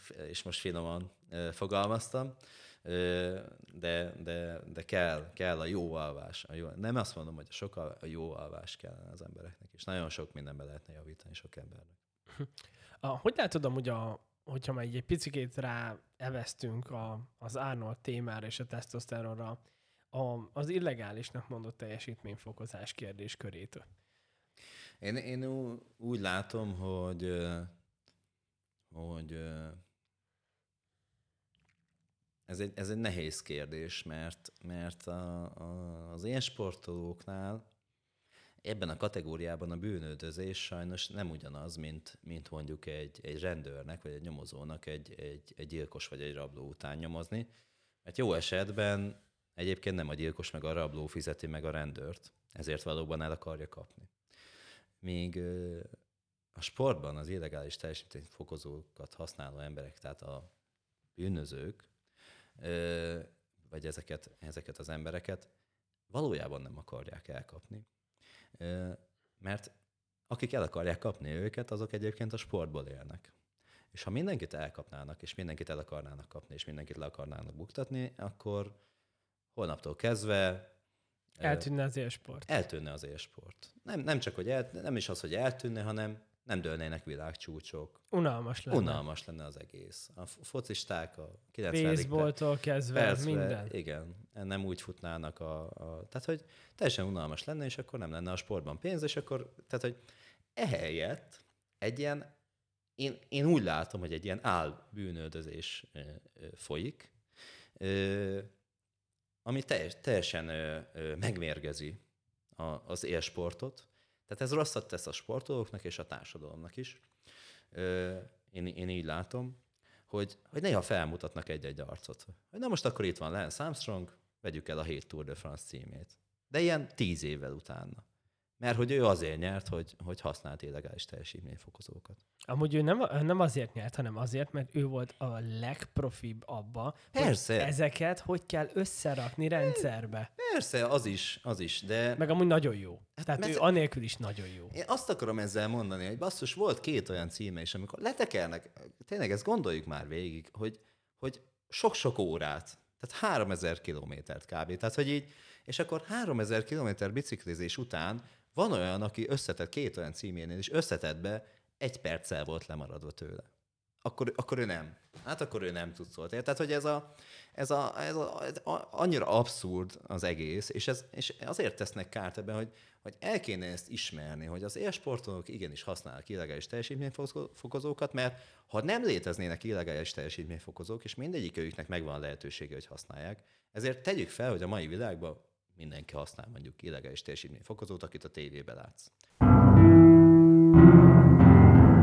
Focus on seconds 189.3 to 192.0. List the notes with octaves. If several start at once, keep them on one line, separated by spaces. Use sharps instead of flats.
C2 G2 B2
E3
E2 C3 F3
F2 A2 C3
F#1 E2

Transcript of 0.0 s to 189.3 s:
és most finoman fogalmaztam, de, de, de kell, kell a jó alvás. A jó, nem azt mondom, hogy sokkal a jó alvás kell az embereknek, és nagyon sok mindenbe lehetne javítani sok embernek. Hogy látod amúgy, a, hogyha már egy picit rá eveztünk a, az Arnold témára és a tesztoszteronra, a, az illegálisnak mondott teljesítményfokozás kérdés körétől. Én, én úgy látom, hogy, hogy ez egy, ez egy nehéz kérdés, mert, mert a, a, az én sportolóknál ebben a kategóriában a bűnöldözés sajnos nem ugyanaz, mint, mint mondjuk egy, egy rendőrnek, vagy egy nyomozónak egy, egy, egy gyilkos vagy egy rabló után nyomozni. Mert jó esetben egyébként nem a gyilkos meg a rabló fizeti meg a rendőrt, ezért valóban el akarja kapni. Míg a sportban az illegális teljesítményfokozókat használó emberek, tehát a bűnözők, vagy ezeket, ezeket az embereket valójában nem akarják elkapni. Mert akik el akarják kapni őket, azok egyébként a sportból élnek. És ha mindenkit elkapnának, és mindenkit el akarnának kapni, és mindenkit le akarnának buktatni, akkor holnaptól kezdve Eltűnne az élsport. Eltűnne az élsport. Nem, nem csak, hogy el, nem is az, hogy eltűnne, hanem nem dőlnének világcsúcsok. Unalmas lenne. Unalmas lenne az egész. A focisták a 90 Baseballtól kezdve, percbe, minden. Igen, nem úgy futnának a, a... Tehát, hogy teljesen unalmas lenne, és akkor nem lenne a sportban pénz, és akkor... Tehát, hogy ehelyett egy ilyen... Én, én úgy látom, hogy egy ilyen álbűnöldözés folyik, ami teljes, teljesen megmérgezi az élsportot. Tehát ez rosszat tesz a sportolóknak és a társadalomnak is. Én, én így látom, hogy, hogy néha felmutatnak egy-egy arcot. Hogy na most akkor itt van Lance Armstrong, vegyük el a 7 Tour de France címét. De ilyen tíz évvel utána. Mert hogy ő azért nyert, hogy, hogy használt illegális teljesítményfokozókat. Amúgy ő nem, nem azért nyert, hanem azért, mert ő volt a legprofibb abba, Persze. hogy ezeket hogy kell összerakni rendszerbe. Persze, az is, az is, de... Meg amúgy nagyon jó. Hát, Tehát mert ő anélkül is nagyon jó. Én azt akarom ezzel mondani, hogy basszus, volt két olyan címe is, amikor letekernek, tényleg ezt gondoljuk már végig, hogy, hogy sok-sok órát, tehát 3000 kilométert kb. Tehát, hogy így, és akkor 3000 kilométer biciklizés után van olyan, aki összetett két olyan címénél, és összetett be, egy perccel volt lemaradva tőle. Akkor, akkor ő nem. Hát akkor ő nem tud szólni. Tehát, hogy ez, a, ez, a, ez, a, ez a, annyira abszurd az egész, és, ez, és azért tesznek kárt ebben, hogy, hogy el kéne ezt ismerni, hogy az élsportolók igenis használnak illegális teljesítményfokozókat, mert ha nem léteznének illegális teljesítményfokozók, és mindegyik őknek megvan a lehetősége, hogy használják, ezért tegyük fel, hogy a mai világban mindenki használ mondjuk illegális teljesítményfokozót, akit a tévében látsz.